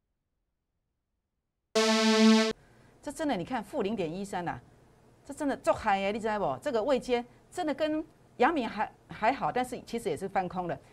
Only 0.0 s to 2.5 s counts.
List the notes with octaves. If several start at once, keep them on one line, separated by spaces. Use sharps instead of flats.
A3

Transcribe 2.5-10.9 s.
这真的你看负零点一三呐，这真的做嗨耶，你知道不？这个位阶真的跟阳明还还好，但是其实也是翻空了。